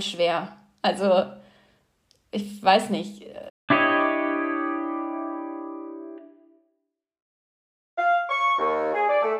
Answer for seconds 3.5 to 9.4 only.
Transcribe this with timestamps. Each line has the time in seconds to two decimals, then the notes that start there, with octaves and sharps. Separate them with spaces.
3.70 D4 E4 G4 C#5 D#5
7.97 F5
8.29 C#6
8.58 D#2
8.94 G#4
9.09 D5
9.22 A3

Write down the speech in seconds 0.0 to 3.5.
schwer. Also, ich weiß nicht,